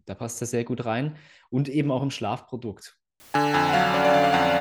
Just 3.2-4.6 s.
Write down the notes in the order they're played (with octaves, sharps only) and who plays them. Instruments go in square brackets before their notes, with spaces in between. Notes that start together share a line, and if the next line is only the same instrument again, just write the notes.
[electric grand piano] D3 G#5
F2 G#5
F#5
F#3 F5
C#4 D5
D5
D3 F5
F5
F2 F#5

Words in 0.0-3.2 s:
Da passt das sehr gut rein. Und eben auch im Schlafprodukt,